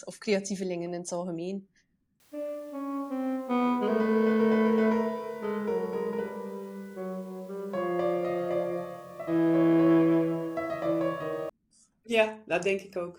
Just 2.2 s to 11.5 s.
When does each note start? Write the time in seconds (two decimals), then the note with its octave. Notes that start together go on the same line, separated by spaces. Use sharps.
2.33 D4
2.72 C#4
3.10 C4
3.49 B3
3.81 G#3
3.88 A3 A#4
4.00 B4
4.14 A#4
4.27 B4
4.40 A#4
4.52 B4
4.65 A#4
4.78 B4
4.91 A#4
5.42 G#3 A4
5.67 F#3 A#4
5.93 G#3 A#4
6.13 A#4
6.18 G3 B4
6.96 F#3
7.22 F#3
7.48 G3
7.73 F3 C#5
7.99 D5
8.25 D#5
8.51 D5
9.19 E5
9.27 E3 D#5
9.54 C#5
9.79 C#5
10.57 E5
10.70 D#5
10.82 E3 D5
11.01 C#5
11.20 D#3 D#5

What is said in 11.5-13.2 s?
Ja, dat denk ik ook.